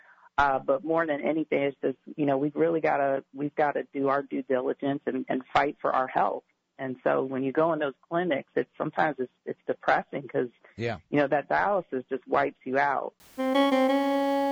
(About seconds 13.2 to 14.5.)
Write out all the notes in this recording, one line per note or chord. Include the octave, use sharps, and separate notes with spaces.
C4
C#4
C4
C#4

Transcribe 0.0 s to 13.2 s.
Uh, but more than anything, it's just, you know, we've really got to, we've got to do our due diligence and, and fight for our health. And so when you go in those clinics, it's sometimes it's, it's depressing because, yeah. you know, that dialysis just wipes you out.